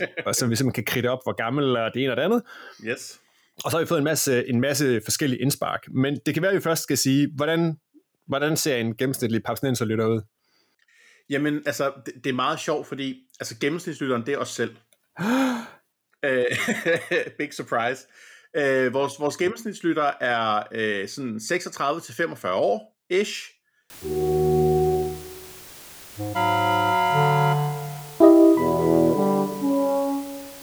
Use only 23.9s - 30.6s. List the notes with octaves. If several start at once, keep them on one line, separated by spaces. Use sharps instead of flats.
D#2 F#4
G#2
G#2 F#3 F5 B5
D3
E4 G4 D#5
E2 B2 B5
D3 G3
C#4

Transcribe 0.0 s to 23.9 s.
og så vi simpelthen kan kridte op, hvor gammel er det ene og det andet. Yes. Og så har vi fået en masse, en masse forskellige indspark. Men det kan være, at vi først skal sige, hvordan, hvordan ser en gennemsnitlig pausnenser lytter ud? Jamen, altså, det, det er meget sjovt, fordi altså, gennemsnitslytteren, det er os selv. Øh, Big surprise. Øh, vores, vores gennemsnitslytter er øh, sådan 36-45 år, ish.